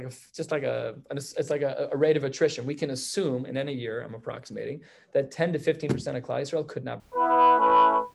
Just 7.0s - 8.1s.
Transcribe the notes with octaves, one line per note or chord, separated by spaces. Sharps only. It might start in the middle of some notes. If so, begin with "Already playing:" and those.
B3 E4 B4
A3 C#4 E4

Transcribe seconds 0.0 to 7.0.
like a just like a it's like a, a rate of attrition. We can assume in any year, I'm approximating, that 10 to 15 percent of Klal Yisrael could not